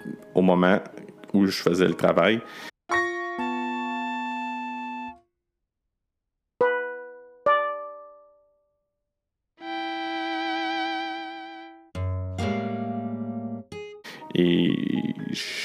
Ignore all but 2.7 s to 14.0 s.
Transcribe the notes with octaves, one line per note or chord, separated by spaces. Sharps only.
F4 C#6 A#6
B3 A5
B4
D5
E4 G5
F#2
A2 G3 G#3 A#3 F5
G#4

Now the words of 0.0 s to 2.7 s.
au moment où je faisais le travail.